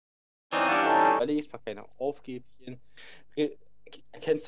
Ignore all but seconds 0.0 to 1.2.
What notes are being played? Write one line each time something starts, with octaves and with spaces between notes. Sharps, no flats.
E3 C4 C#4 D#4 D5
E3 G3 D4 D5 F5 F#5
C#4 D#4 A4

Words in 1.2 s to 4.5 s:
erlegst ein paar kleine Aufgebchen, erkennst